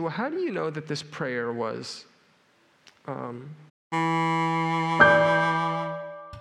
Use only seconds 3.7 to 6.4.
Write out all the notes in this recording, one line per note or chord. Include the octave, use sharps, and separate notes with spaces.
E3
D5 D6 G6